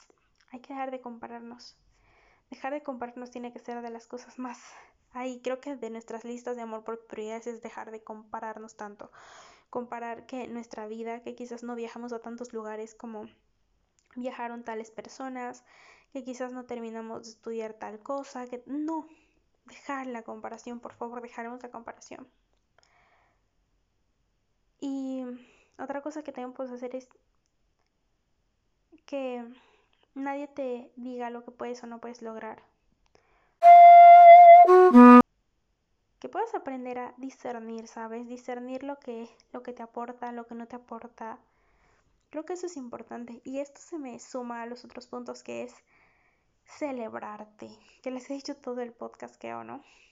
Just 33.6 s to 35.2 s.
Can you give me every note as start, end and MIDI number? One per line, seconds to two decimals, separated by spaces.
33.63 34.62 77
34.67 34.91 66
34.92 35.18 59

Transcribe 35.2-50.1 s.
Que puedas aprender a discernir, ¿sabes? Discernir lo que, lo que te aporta, lo que no te aporta. Creo que eso es importante. Y esto se me suma a los otros puntos que es celebrarte. Que les he dicho todo el podcast que hago, ¿no?